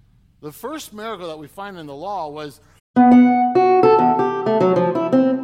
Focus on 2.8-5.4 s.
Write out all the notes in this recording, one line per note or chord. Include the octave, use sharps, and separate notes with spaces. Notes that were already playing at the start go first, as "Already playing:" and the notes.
B3
F#5
F#4
A4
E2
G4
A3
F#3
F3
E4
C4